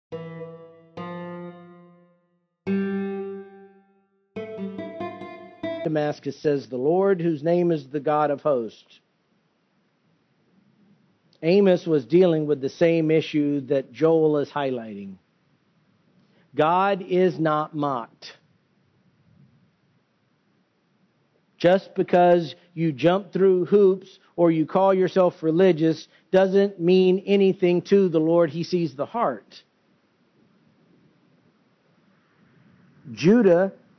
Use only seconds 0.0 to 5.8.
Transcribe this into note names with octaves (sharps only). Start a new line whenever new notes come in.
E3
F3
G3
A3
G3
E4
F4
F4
E4